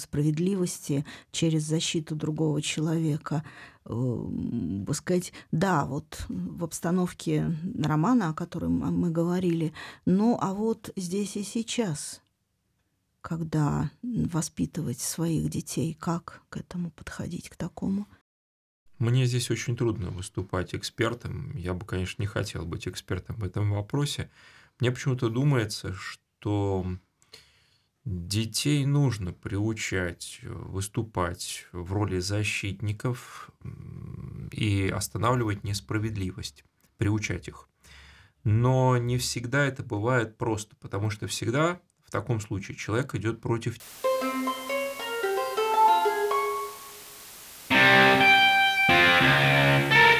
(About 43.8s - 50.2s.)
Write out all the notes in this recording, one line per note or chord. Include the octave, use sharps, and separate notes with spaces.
C5
C4
C6
C#5
A#4
G4
C5
A4
A5
F4
G#4
C#6
C3 G3
G5
C4 F4
C#2
A4 A#4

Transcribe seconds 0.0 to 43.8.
справедливости через защиту другого человека, э, сказать, да, вот в обстановке романа, о котором мы говорили, ну, а вот здесь и сейчас, когда воспитывать своих детей, как к этому подходить, к такому– мне здесь очень трудно выступать экспертом. Я бы, конечно, не хотел быть экспертом в этом вопросе. Мне почему-то думается, что детей нужно приучать выступать в роли защитников и останавливать несправедливость, приучать их. Но не всегда это бывает просто, потому что всегда в таком случае человек идет против